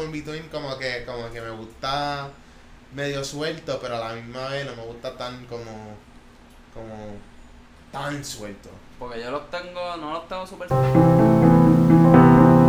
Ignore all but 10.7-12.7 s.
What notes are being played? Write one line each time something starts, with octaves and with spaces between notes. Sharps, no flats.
C3 C4
E3 C4
E3 A3
E3 B3
E3
E3
C4
C3 B3
E3 C4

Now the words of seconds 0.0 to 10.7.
in between como que, como que me gusta medio suelto, pero a la misma vez no me gusta tan como, como tan suelto. Porque yo los tengo, no los tengo súper